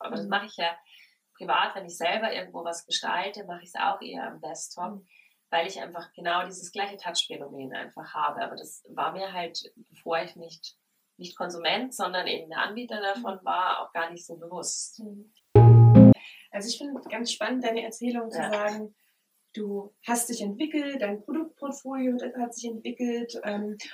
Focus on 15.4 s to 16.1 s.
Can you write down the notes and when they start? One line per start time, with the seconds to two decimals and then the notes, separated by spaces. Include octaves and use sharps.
15.56 A#2 G#4
15.95 F3 G#3 C4